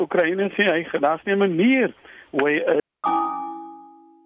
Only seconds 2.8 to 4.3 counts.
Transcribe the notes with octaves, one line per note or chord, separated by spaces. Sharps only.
C#4 E4 G#5 D6 D#6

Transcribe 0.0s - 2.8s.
Oekraïne sê hy genaas nie 'n manier hoe 'n